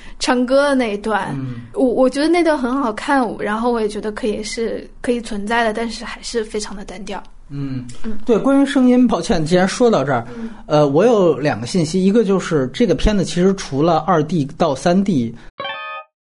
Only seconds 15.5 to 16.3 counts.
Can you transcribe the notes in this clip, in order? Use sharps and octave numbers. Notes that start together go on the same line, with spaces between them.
C#5 D#5 G5 A5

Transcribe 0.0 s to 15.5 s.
唱歌的那一段，嗯。我我觉得那段很好看，然后我也觉得可以是可以存在的，但是还是非常的单调。嗯，对，关于声音，抱歉，既然说到这儿，呃，我有两个信息，一个就是这个片子其实除了二 D 到三 D